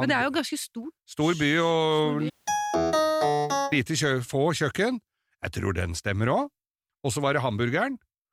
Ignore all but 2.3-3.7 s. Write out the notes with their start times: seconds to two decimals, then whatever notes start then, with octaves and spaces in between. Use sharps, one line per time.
2.48 G#5
2.74 E2
2.93 D#4
3.21 D3
3.50 C#4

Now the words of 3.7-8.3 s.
lite kjø få kjøkken. Jeg tror den stemmer òg. Og så var det hamburgeren.